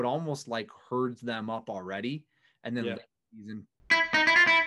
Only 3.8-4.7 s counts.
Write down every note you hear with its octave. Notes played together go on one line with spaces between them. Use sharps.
E4
D#4
E4
F4
E4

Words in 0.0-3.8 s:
almost like herds them up already. And then season